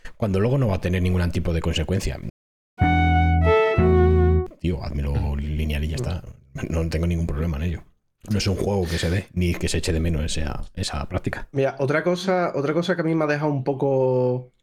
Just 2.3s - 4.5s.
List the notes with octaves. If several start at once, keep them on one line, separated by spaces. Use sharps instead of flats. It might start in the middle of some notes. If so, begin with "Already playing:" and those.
E2 D4 F#5
A4 E5
E2 A3 F#4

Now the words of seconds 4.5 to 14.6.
Tío, házmelo lineal y ya está. No tengo ningún problema en ello. No es un juego que se dé, ni que se eche de menos esa, esa práctica. Mira, otra cosa, otra cosa que a mí me ha dejado un poco.